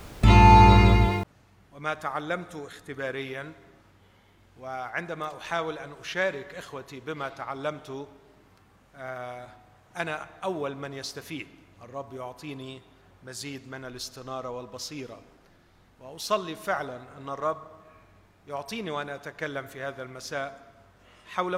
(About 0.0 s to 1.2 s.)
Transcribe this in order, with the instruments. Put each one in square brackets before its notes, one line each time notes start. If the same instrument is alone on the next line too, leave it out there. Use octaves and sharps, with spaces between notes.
[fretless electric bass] A1 [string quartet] G2 F4 [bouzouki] A4